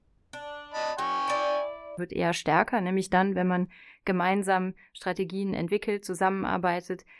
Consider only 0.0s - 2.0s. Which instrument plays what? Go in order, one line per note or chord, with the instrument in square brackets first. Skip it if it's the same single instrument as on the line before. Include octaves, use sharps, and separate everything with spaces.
[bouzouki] D4
[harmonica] D#5 A5 B5
[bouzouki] F#3 [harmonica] G5 G#5 C#6
[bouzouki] E4 D5